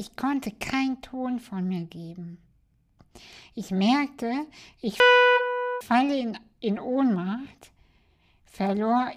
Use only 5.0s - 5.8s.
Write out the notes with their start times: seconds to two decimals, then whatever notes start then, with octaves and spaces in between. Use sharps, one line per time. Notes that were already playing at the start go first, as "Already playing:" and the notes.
Already playing: B4
5.39 B4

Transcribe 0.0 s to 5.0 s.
ich konnte keinen Ton von mir geben. Ich merkte, ich